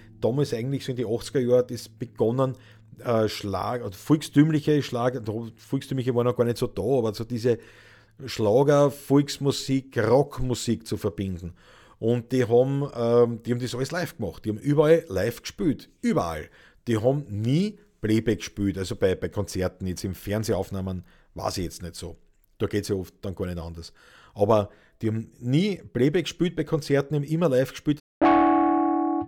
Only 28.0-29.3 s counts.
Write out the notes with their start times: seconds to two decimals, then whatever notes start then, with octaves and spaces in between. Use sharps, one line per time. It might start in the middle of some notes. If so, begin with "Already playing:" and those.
28.22 D4 E4 F#5 G#5 C#6